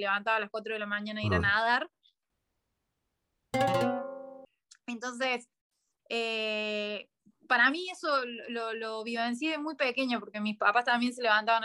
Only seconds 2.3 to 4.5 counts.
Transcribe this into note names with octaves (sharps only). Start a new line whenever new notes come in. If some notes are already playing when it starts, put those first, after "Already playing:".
C4
C#4
F#3
F3
B3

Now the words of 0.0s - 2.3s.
levantaba a las cuatro de la mañana a ir a nadar.